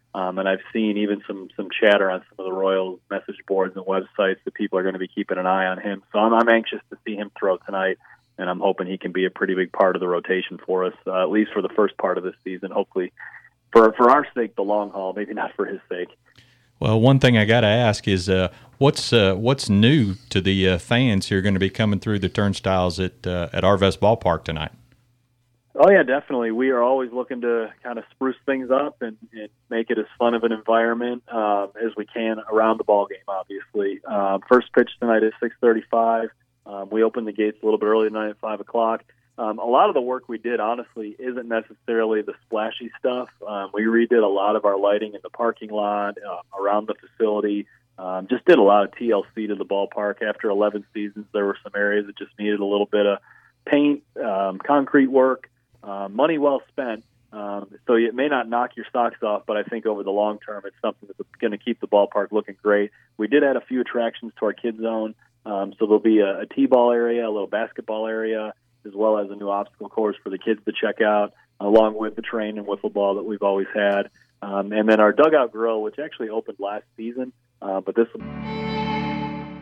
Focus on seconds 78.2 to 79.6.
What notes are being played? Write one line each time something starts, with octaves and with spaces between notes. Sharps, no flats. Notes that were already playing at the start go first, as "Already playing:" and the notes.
Already playing: D2 D3 F#3 C4
A4